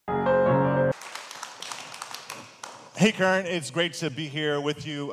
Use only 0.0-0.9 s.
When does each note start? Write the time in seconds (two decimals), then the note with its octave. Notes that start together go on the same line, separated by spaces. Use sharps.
0.08 F#1 G#4
0.26 C5
0.46 F#2 C#3 C#5
0.64 D5
0.76 C5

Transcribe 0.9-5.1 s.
Hey, Current, it's great to be here with you.